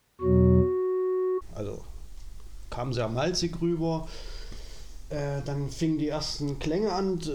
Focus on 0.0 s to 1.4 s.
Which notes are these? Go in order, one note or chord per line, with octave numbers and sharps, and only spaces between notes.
E2 B2 F#3 F#4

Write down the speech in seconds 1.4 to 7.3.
Also, kam sehr malzig rüber. Äh, dann fingen die ersten Klänge an